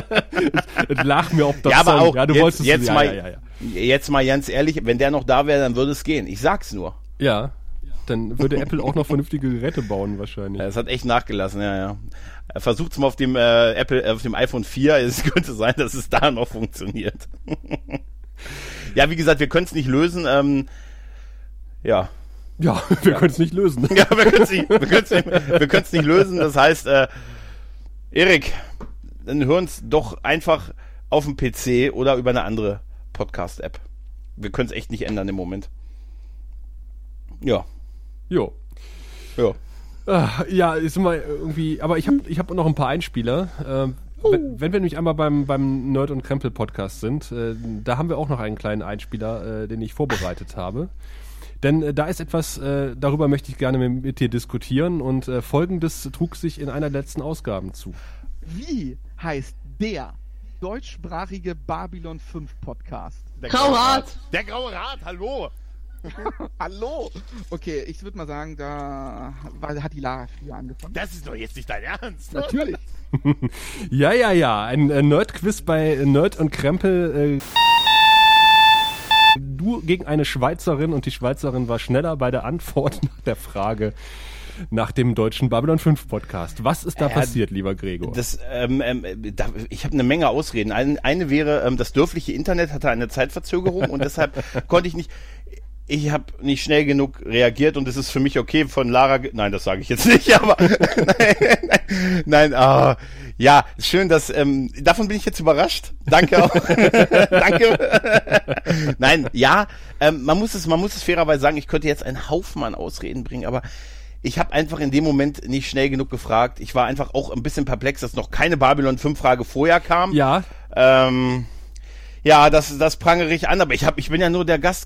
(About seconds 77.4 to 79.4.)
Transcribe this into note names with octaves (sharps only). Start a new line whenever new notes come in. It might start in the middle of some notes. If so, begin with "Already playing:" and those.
A#5
A5
A5